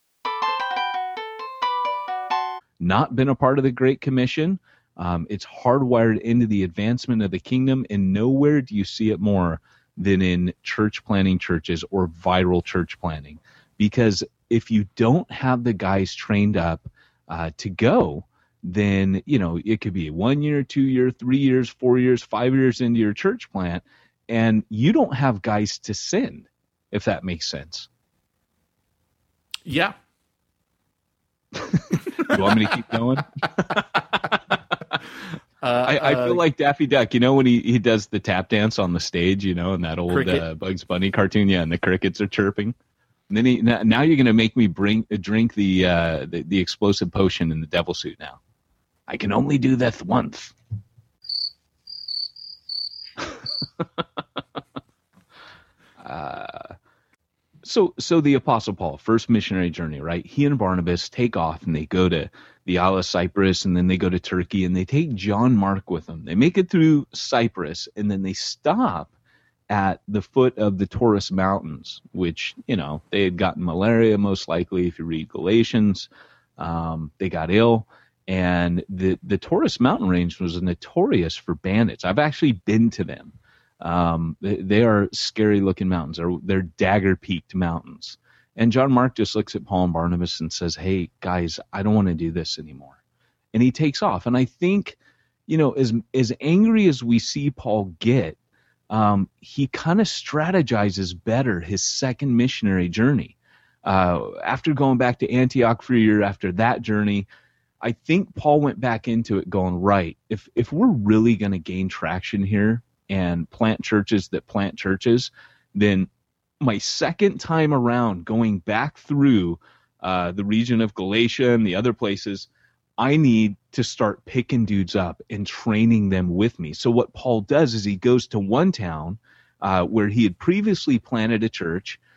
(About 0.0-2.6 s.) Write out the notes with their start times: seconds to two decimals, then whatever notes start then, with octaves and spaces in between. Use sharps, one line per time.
0.25 A4 B5 D6
0.42 A5 C6
0.48 C5
0.60 G5 B5
0.70 F#4
0.76 G5 B5
0.94 F#4
1.17 A4
1.39 C5
1.62 B4 B5 D6
1.85 D5
2.08 F#4
2.30 F#4 A5 C6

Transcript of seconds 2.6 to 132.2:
not been a part of the Great Commission. Um, it's hardwired into the advancement of the kingdom, and nowhere do you see it more than in church planting churches or viral church planting. Because if you don't have the guys trained up uh, to go, then you know it could be one year, two year, three years, four years, five years into your church plant, and you don't have guys to send. If that makes sense. Yeah. you want me to keep going? Uh, I, I feel uh, like Daffy Duck, you know, when he, he does the tap dance on the stage, you know, in that old uh, Bugs Bunny cartoon, yeah, and the crickets are chirping. And then he now, now you're going to make me bring drink the, uh, the the explosive potion in the devil suit. Now, I can only do that once. so so the apostle paul first missionary journey right? He and barnabas take off and they go to the isle of cyprus and then they go to turkey and they take john mark with them. They make it through cyprus and then they stop at the foot of the taurus mountains which you know they had gotten malaria most likely if you read galatians. Um, they got ill and the the taurus mountain range was notorious for bandits i've actually been to them um, they, they are scary looking mountains. They're, they're dagger peaked mountains. And John Mark just looks at Paul and Barnabas and says, Hey, guys, I don't want to do this anymore. And he takes off. And I think, you know, as, as angry as we see Paul get, um, he kind of strategizes better his second missionary journey. Uh, after going back to Antioch for a year after that journey, I think Paul went back into it going, right, if, if we're really going to gain traction here, and plant churches that plant churches, then my second time around going back through uh, the region of Galatia and the other places, I need to start picking dudes up and training them with me. So what Paul does is he goes to one town uh, where he had previously planted a church.